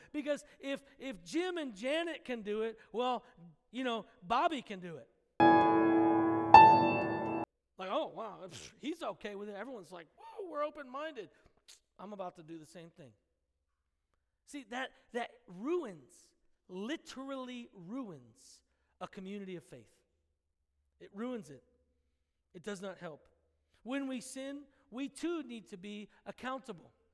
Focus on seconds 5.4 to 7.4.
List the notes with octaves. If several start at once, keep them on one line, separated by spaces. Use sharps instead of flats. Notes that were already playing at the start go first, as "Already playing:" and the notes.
Already playing: A2 G#5
A5